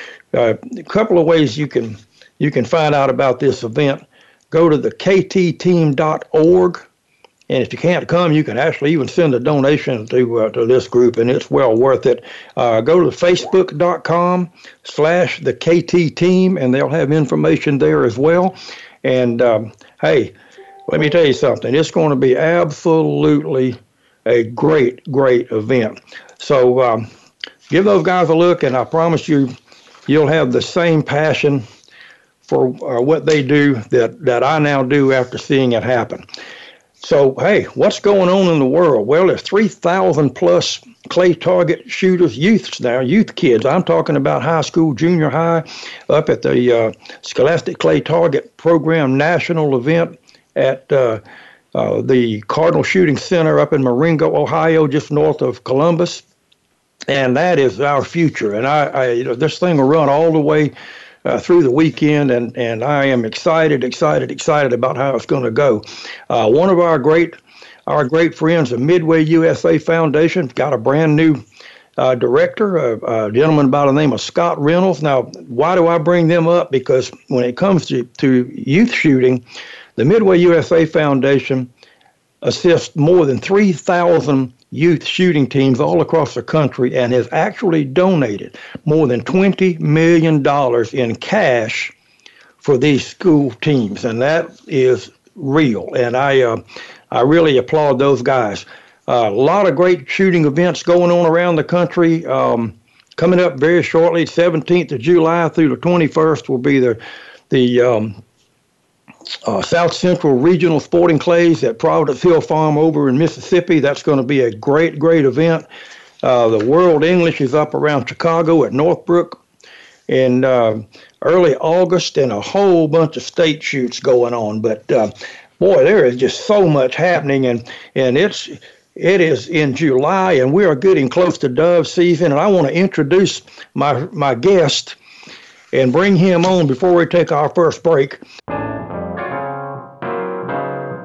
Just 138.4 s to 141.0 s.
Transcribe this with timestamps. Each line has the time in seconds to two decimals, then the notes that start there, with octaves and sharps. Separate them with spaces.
138.48 A1 E2 D4 G#5 A5
138.90 F2 G3
139.17 F4 F#4 C#5 D5
139.31 C#3 C4 C#4
140.02 F#3 A#3 C4 E4 F4
140.48 C#3 F#3 B3 D#4 C5 F5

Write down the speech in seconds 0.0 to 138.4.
uh, a couple of ways you can you can find out about this event. Go to the ktteam.org, and if you can't come, you can actually even send a donation to uh, to this group, and it's well worth it. Uh, go to facebook.com slash the KT team, and they'll have information there as well. And um, hey, let me tell you something. It's going to be absolutely a great, great event. So um, give those guys a look, and I promise you you'll have the same passion for uh, what they do that, that I now do after seeing it happen. So, hey, what's going on in the world? Well, there's 3,000 plus clay target shooters, youths now, youth kids. I'm talking about high school, junior high, up at the uh, Scholastic Clay Target Program national event at uh, uh, the Cardinal Shooting Center up in Marengo, Ohio, just north of Columbus and that is our future. And I, I you know, this thing will run all the way uh, through the weekend, and and I am excited, excited, excited about how it's going to go. Uh, one of our great our great friends, the Midway USA Foundation, got a brand new uh, director, a, gentleman by the name of Scott Reynolds. Now, why do I bring them up? Because when it comes to, to youth shooting, the Midway USA Foundation assists more than 3,000 youth shooting teams all across the country and has actually donated more than $20 million in cash for these school teams. And that is real. And I, uh, I really applaud those guys. Uh, a lot of great shooting events going on around the country. Um, coming up very shortly, 17th of July through the 21st will be the the um, uh, South Central Regional Sporting Clays at Providence Hill Farm over in Mississippi. That's going to be a great, great event. Uh, the World English is up around Chicago at Northbrook in uh, early August, and a whole bunch of state shoots going on. But uh, boy, there is just so much happening, and and it's it is in July, and we are getting close to dove season. And I want to introduce my my guest and bring him on before we take our first break.